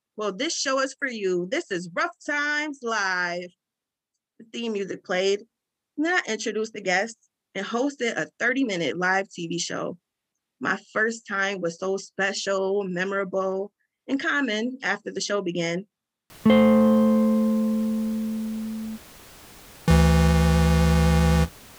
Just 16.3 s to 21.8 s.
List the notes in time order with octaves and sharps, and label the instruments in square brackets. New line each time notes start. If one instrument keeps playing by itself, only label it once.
[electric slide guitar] A3 C5
[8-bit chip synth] D2 E3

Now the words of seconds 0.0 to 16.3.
well, this show is for you. This is Rough Times Live. The theme music played. then I introduced the guests and hosted a 30 minute live TV show my first time was so special, memorable, and common after the show began.